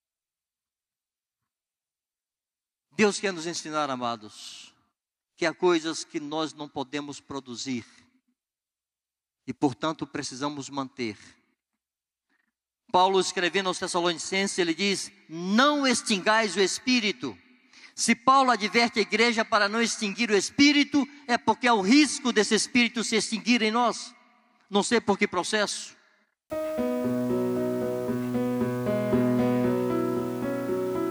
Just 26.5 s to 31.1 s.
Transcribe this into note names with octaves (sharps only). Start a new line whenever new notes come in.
D#4
B3
B2
F#3
D#4
B3
B2
B3
B2
G#3
B2
B3
F#3
E4
F#3
C#4
F#3
E4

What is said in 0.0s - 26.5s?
Deus quer nos ensinar, amados, que há coisas que nós não podemos produzir e, portanto, precisamos manter. Paulo, escrevendo aos Tessalonicenses, ele diz: Não extingais o espírito. Se Paulo adverte a igreja para não extinguir o espírito, é porque há o risco desse espírito se extinguir em nós. Não sei por que processo,